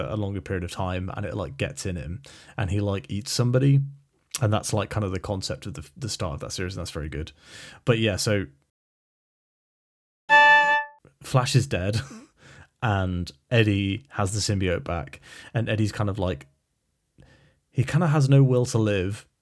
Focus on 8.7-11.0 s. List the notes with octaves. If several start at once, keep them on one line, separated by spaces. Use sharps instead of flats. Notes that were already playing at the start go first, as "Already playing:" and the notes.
D5 A5